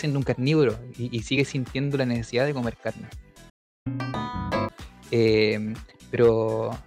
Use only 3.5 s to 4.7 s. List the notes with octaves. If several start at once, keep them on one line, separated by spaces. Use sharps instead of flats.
B2 C4 C#4
G4
D2 A#2 A3 B3
B1 F2 G#2
G1 G#2 F3 B3 E4 C#5